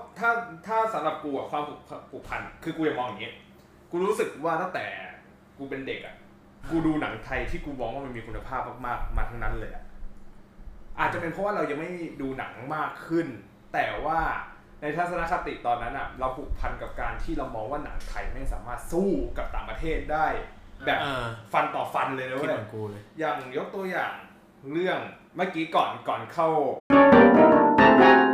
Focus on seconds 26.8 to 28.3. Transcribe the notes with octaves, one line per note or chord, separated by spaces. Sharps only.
C#4 D4 C#5 D5
G3 A#3 B3 A#4 D5 G5
D#4 E4 A#4
D4
A3 C4 E4 G#4 A5 A#5
C4 F#4 G4 F#5 G#5 A#5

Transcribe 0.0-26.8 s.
ถ้าถ้าสำหรับกูอะความผูกผูกพันคือกูจะมองอย่างนี้กูรู้สึกว่าตั้งแต่กูเป็นเด็กอะกูดูหนังไทยที่กูมองว่ามันมีคุณภาพมากๆมาทั้งนั้นเลยอะอาจจะเป็นเพราะว่าเรายังไม่ดูหนังมากขึ้นแต่ว่าในทัศนคติตอนนั้นอะเราผูกพันกับการที่เรามองว่าหนังไทยไม่สามารถสู้กับต่างประเทศได้แบบเออฟันต่อฟันเลยนะคิดเว้เหยมือนกูเลยอย่างยกตัวอย่างเรื่องเมื่อกี้ก่อนก่อนเข้า